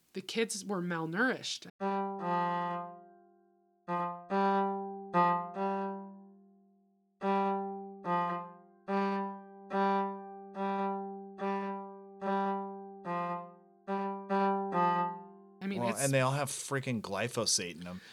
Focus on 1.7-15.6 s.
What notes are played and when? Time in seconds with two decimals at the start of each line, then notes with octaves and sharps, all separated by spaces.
1.81 G3
2.22 F3
3.88 F3
4.31 G3
5.14 F3
5.56 G3
7.22 G3
8.05 F3
8.89 G3
9.72 G3
10.56 G3
11.39 G3
12.22 G3
13.05 F3
13.88 G3
14.30 G3
14.72 F3